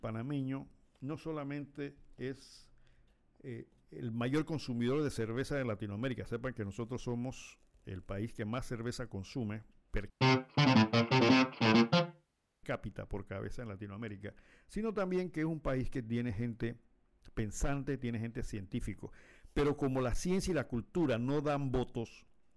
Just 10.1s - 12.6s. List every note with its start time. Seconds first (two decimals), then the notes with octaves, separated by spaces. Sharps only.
10.22 C3
10.58 D3
10.67 C3
10.76 A2
10.94 A#2
11.12 C3
11.22 A#2
11.30 C3
11.62 A#2
11.66 A2
11.75 A#2
11.93 F3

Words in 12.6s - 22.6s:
cápita por cabeza en Latinoamérica, sino también que es un país que tiene gente pensante, tiene gente científico. Pero como la ciencia y la cultura no dan votos,